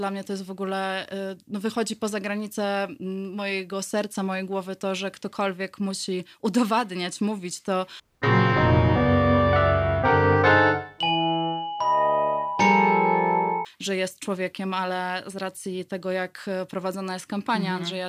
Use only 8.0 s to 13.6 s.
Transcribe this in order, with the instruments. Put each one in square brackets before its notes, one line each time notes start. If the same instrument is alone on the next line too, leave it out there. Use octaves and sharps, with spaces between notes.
[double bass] A#2 F#3 [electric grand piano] C#3 A#6 [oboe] C4
[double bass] F1 A#2 [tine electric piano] F#3 D#4
[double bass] C#2 F#2 [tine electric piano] B3 [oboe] D5
[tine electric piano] E5 F#5
[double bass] G2 D3 [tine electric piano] C4 A#4 F#5 [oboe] G4
[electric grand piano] D#4 G#4 C5 [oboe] A4 [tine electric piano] F#5 F6
[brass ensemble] E3 [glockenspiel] G#5 F#7
[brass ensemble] D2 D#5 [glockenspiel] B5
[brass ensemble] F3 A4 [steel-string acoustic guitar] G3 A#3 G#4 [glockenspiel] G#5 A#5 C#7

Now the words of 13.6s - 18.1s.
że jest człowiekiem, ale z racji tego, jak prowadzona jest kampania mm. Andrzeja